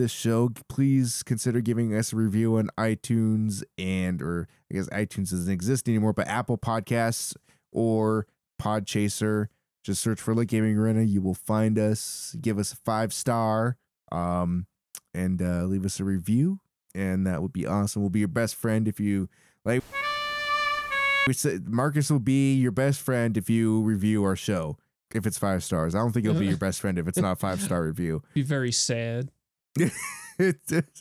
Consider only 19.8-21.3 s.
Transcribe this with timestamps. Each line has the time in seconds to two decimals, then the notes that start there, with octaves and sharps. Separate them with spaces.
19.94 C#5
20.02 D5
20.91 C#5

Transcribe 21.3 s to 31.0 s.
we said, Marcus will be your best friend if you review our show. If it's five stars, I don't think it'll be your best friend if it's not a five star review. Be very sad. It's-